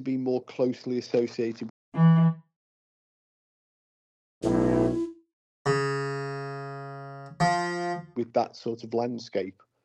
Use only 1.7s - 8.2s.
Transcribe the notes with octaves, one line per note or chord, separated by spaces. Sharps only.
E3
B1 A2 E4
C#3
F3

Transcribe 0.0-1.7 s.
be more closely associated